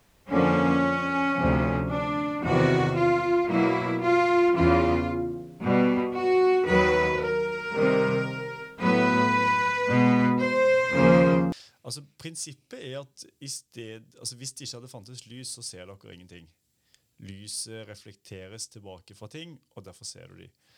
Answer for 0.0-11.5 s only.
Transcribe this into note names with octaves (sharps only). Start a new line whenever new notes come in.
F2 D3 F3 A#3 C#4
D2 C3 F3
D4
E2 C3 D#3 F#4
F4
B2 F#3 A#3 E4
F4
E2 C#3 E3 F4
B2 G3 B3
F#4
D#2 D#3 F#3 B4
A#4
C3 D#3 G3
A2 F#3 B3 B4
B2 G#3 B3
C5
D#2 C#3 F3 A#3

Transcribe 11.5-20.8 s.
altså Prinsippet er at i sted, altså hvis det ikke hadde fantes lys, så ser dere ingenting. Lyset reflekteres tilbake fra ting, og derfor ser du de.